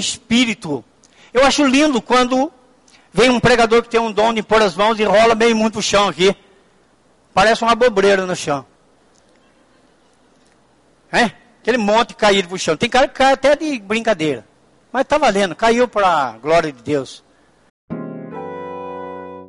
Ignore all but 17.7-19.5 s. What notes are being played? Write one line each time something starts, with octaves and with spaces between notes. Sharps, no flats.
C3 E3 G#3 A#3 B3 C#4 F4
F#2 A4 B4 G5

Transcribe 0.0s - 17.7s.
espírito. Eu acho lindo quando Vem um pregador que tem um dom de pôr as mãos e rola meio muito o chão aqui. Parece uma bobreira no chão. É? Aquele monte caído pro chão. Tem cara que cai até de brincadeira. Mas está valendo, caiu para a glória de Deus.